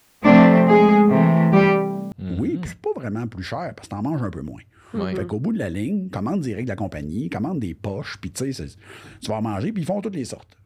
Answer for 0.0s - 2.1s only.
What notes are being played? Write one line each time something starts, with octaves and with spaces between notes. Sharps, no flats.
C3 F3 A3 C4 D4 D5
G#3 G#4
C3 E3 A3
G3 G4